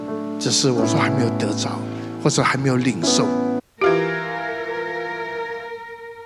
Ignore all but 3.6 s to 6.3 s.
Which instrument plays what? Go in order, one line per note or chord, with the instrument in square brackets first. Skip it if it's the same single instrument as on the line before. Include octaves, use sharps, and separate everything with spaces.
[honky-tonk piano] E3 F4 D7 [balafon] G4 [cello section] A#4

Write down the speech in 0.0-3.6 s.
只是我说还没有得着，或者还没有领受，